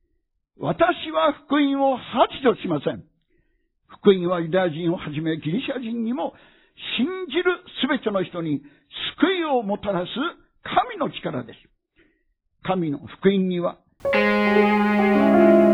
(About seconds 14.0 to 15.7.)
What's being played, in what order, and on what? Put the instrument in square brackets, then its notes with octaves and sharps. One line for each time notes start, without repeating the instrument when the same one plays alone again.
[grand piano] C#5
[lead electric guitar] G#3 [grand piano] C5
[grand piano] G4
G#4
G4
C#4
E4
F4
E4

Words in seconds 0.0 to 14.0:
私は福音を発除しません。福音はユダヤ人をはじめギリシャ人にも信じるすべての人に救いをもたらす神の力です。神の福音には